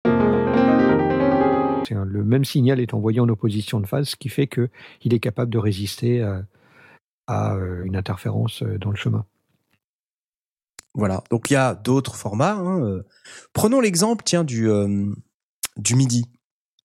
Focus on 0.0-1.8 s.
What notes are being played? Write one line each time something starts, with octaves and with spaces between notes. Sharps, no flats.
F2 C3 F3 A#3
G#3
A#3
C4
A#3
C4
D#4
G4
F2 D#3 A#4
G4
C4
C#4
G4
G#4
G#4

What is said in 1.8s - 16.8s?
C'est le même signal est envoyé en opposition de phase, ce qui fait que il est capable de résister à, à une interférence dans le chemin. Voilà. Donc il y a d'autres formats. Hein. Euh. Prenons l'exemple, tiens, du euh, du MIDI.